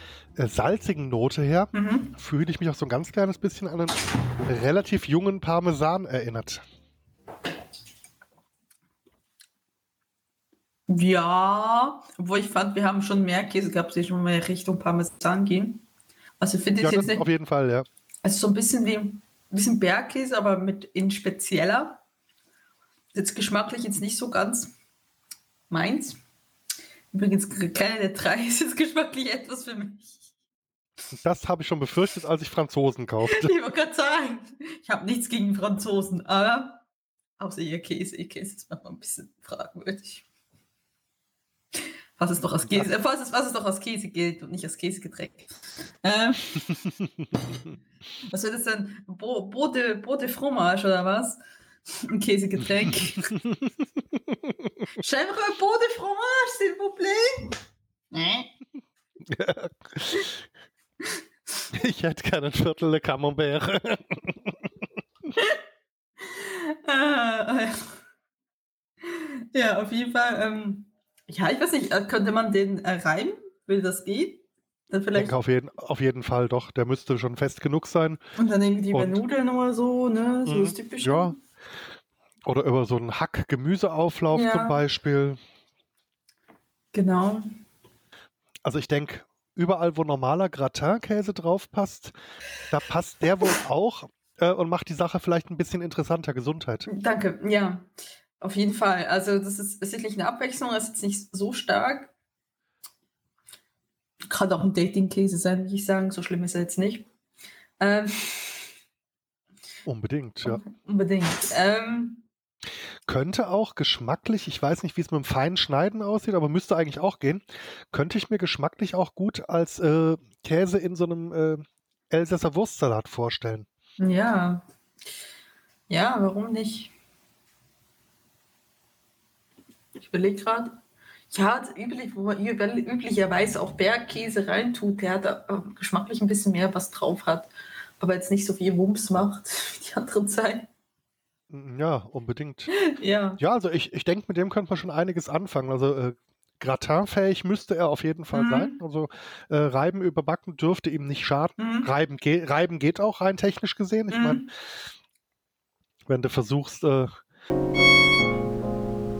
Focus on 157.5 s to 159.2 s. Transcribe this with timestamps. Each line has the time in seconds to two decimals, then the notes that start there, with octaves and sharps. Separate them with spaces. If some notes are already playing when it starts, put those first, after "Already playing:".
Already playing: C#3 F#3 C4 D#4 F#4
157.77 C#3 F#3 C4 D#4 F#4 C#6
158.19 A#2 G#3 C4
158.62 A#2 G#3 C4